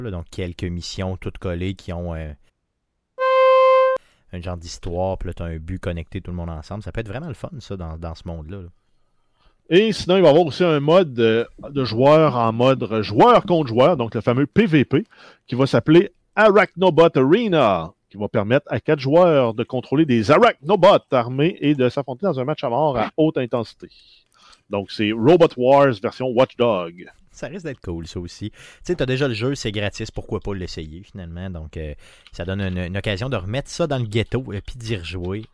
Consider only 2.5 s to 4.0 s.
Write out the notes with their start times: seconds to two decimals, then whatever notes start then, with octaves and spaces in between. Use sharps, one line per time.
3.20 C5